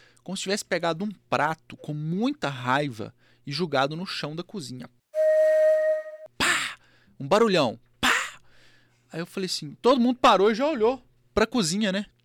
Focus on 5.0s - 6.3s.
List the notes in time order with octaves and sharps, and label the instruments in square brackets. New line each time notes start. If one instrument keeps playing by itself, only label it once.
[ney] D#5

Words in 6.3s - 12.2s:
Pá! Um barulhão. Pá! Aí eu falei assim, todo mundo parou e já olhou pra cozinha, né?